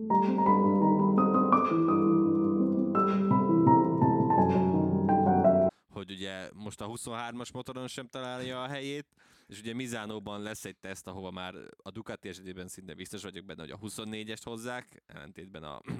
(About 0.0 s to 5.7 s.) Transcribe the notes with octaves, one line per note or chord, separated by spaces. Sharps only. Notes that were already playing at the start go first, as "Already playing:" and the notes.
Already playing: A3
G3 A#5
C4
A#5
G2 B5
G2
D#3 A#5
G3 B5
C4 D#6
C4 D#6
C4 D6
E3
G2 D#6
E3
G2
G2
C4
C4
G3 E6
G3
C3 B5
E3
C3 A#5
E3
C3 A5
C3
A5
F#2 G#5
F#2
D#3
G3
D#3 G5
F#2 F#5
F#2 E5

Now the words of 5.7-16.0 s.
hogy ugye most a 23-as motoron sem találja a helyét, és ugye Mizánóban lesz egy teszt, ahova már a Ducati esetében szinte biztos vagyok benne, hogy a 24-est hozzák, ellentétben a